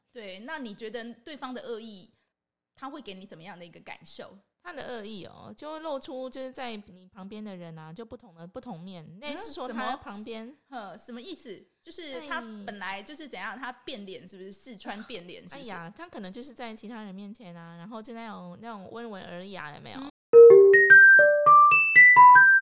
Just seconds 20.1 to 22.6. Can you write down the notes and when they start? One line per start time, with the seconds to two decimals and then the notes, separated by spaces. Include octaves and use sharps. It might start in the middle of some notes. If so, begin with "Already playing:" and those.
20.33 A#4
20.50 G4
20.74 A#6
20.90 G6
21.19 D5
21.46 D6
21.71 E7
21.96 B6
22.16 B5
22.35 G6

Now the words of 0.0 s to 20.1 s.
对，那你觉得对方的恶意，他会给你怎么样的一个感受？他的恶意哦，就会露出就是在你旁边的人啊，就不同的不同面。那是说他旁边，呃，什么意思？就是他本来就是怎样，他变脸是不是？四川变脸是不是？哎呀，他可能就是在其他人面前啊，然后就那种那种温文尔雅有没有？